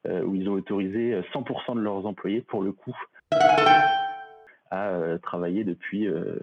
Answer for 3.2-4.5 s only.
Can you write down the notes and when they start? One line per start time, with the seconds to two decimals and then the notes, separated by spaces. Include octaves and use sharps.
3.32 E5
3.40 F#5
3.49 G#5
3.58 A4
3.66 G5